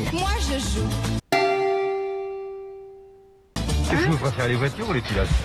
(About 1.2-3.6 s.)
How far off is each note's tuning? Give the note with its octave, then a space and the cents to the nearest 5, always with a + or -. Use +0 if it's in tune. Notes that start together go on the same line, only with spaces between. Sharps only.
G4 -10 F5 -15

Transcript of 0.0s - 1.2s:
Moi, je joue.